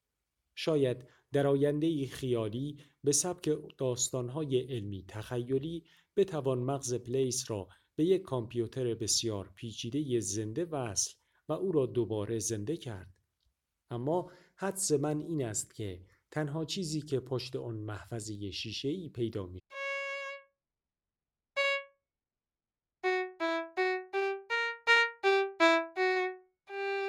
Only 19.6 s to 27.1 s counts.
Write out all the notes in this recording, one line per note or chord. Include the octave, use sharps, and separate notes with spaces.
C#5
C#5
F#4
E4
F#4
G4
A#4
A#4
G4
E4
F#4
G4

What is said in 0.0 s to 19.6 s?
شاید در آینده خیالی به سبک داستانهای علمی تخیلی بتوان مغز پلیس را به یک کامپیوتر بسیار پیچیده زنده وصل و او را دوباره زنده کرد. اما حدس من این است که تنها چیزی که پشت آن محفظه شیشه‌ای پیدا می